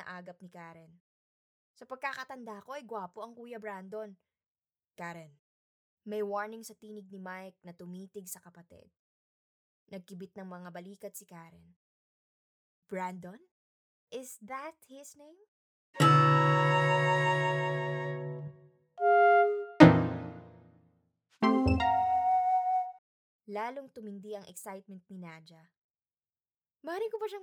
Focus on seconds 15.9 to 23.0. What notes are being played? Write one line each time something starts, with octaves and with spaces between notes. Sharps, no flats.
B2 D3 E4 C#5 A#5
G#4 F5
F2 A#2 E3 C4 D4 D#4
A3 C4 G4 C6
E2 G#2 E7
F5 F#5 A#5